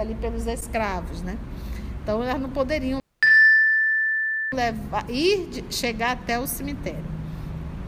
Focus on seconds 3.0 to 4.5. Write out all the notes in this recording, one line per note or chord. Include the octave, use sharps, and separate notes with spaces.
A6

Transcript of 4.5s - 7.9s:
levar, ir, chegar até o cemitério.